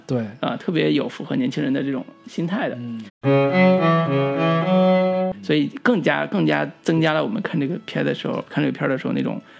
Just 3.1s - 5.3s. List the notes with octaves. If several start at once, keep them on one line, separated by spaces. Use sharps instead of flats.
C#3
F#3
E3
C#3
E3
F#3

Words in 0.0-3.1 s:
对。啊、特别有符合年轻人的这种心态的，嗯。